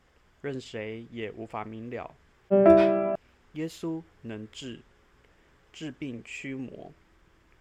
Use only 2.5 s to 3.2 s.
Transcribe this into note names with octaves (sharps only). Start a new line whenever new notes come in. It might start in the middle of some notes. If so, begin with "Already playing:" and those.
Already playing: G3
E4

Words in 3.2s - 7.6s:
耶稣能治。治病驱魔，